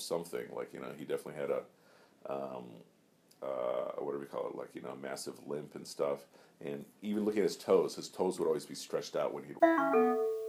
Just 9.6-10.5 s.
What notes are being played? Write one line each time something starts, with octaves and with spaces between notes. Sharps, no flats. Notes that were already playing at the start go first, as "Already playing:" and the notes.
E4 E5
C#4 C#6
C#4
B3 A4